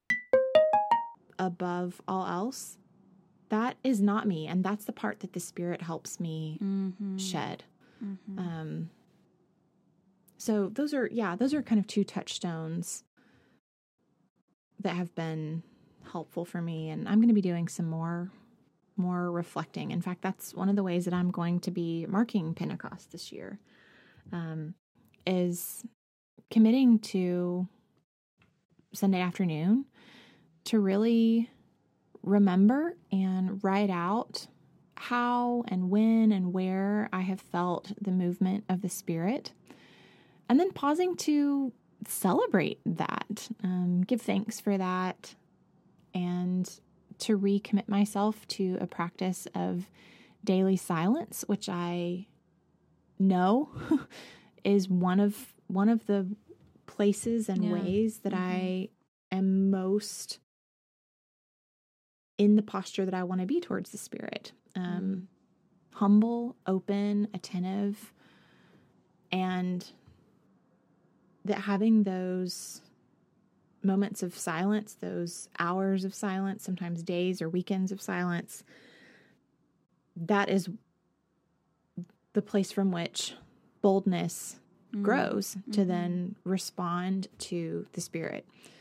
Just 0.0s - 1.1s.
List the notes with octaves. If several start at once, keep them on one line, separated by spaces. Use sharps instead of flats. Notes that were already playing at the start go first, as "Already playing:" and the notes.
B6
C5
D#5
G#5
A#5